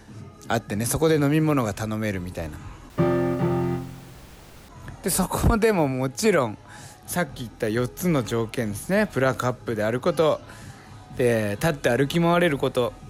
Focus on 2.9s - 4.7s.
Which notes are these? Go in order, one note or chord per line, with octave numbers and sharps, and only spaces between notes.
F2 C3 F3 D5
F2 C3 F3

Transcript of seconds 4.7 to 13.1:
でそこでももちろん さっき言った4つの条件ですね。プラカップであること。で立って歩き回れること